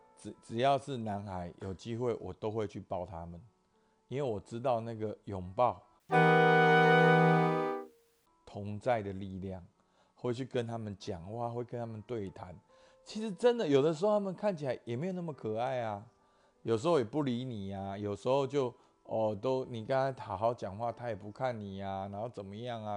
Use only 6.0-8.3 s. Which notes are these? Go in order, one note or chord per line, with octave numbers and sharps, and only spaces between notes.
E3 B3 D#4 G4 A#4 F#5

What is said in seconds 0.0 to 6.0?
只只要是男孩有机会，我都会去抱他们。因为我知道那个拥抱